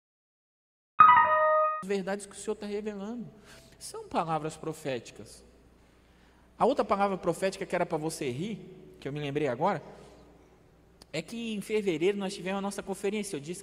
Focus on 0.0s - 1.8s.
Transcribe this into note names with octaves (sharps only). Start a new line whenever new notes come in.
D#6
B5
A#5
D#5